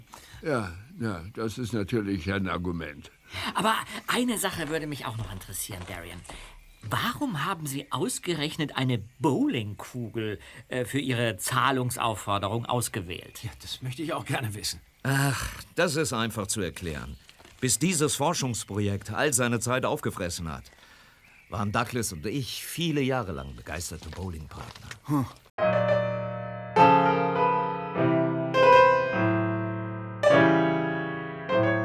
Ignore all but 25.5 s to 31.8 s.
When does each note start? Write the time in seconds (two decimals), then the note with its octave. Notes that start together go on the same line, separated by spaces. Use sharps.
25.58 A#2 D#5
25.62 F#3
25.73 D5
25.88 D5
26.76 C#3 F3 A4
27.05 A#4
27.35 B4
27.95 C3 E3 G3
28.54 C5
28.63 B4
28.72 C5
29.13 A2 F#3
30.23 D5
30.30 C#3 E3 G3 C#5
31.49 A2 F#3 C5
31.63 C#5